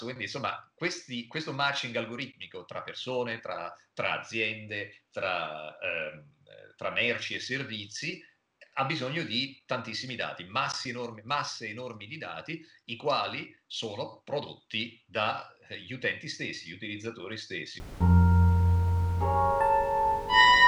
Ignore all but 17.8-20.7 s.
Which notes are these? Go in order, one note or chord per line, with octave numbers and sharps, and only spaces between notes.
F2 A#4
G#4 A#4 C#5
A5
B5 A#6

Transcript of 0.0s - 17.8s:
Quindi, insomma, questi, questo matching algoritmico tra persone, tra, tra aziende, tra, eh, tra merci e servizi ha bisogno di tantissimi dati, masse enormi, masse enormi di dati, i quali sono prodotti dagli utenti stessi, gli utilizzatori stessi.